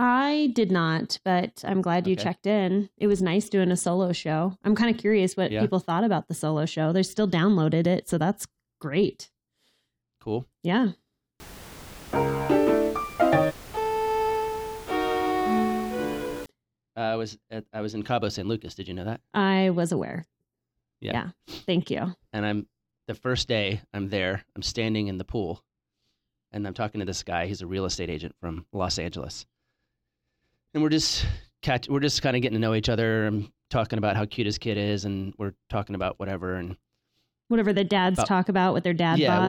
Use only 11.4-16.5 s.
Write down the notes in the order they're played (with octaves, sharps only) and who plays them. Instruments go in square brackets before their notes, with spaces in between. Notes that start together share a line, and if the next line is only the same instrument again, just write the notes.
[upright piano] C#2 A#4
D4 G4 A4
A3 D4 E4
D6
C4 E4 D#5 F5
D#3 C#5 D#5 G5 A6
[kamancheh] A4
[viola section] D#4 A#4 [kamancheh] F#4
[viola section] A3
D3 F4 B4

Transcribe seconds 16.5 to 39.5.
Uh, I was at, I was in Cabo San Lucas. Did you know that? I was aware. Yeah. Yeah. Thank you. and I'm the first day I'm there, I'm standing in the pool and I'm talking to this guy. He's a real estate agent from Los Angeles. And we're just catch we're just kind of getting to know each other. I'm talking about how cute his kid is and we're talking about whatever and Whatever the dads About- talk about with their dad yeah, bods.